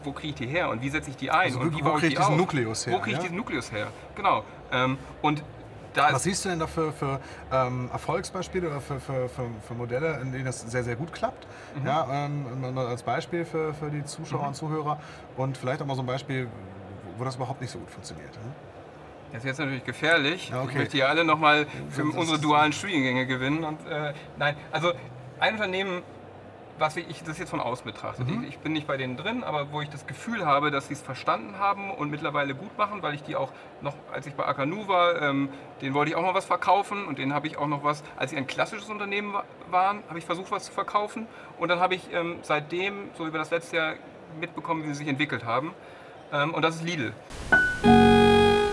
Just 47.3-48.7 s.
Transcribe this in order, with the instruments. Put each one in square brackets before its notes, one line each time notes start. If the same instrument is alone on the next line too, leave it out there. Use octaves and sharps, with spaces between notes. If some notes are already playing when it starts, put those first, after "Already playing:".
[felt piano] F#6
[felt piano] F#1 F#5 [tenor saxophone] G#4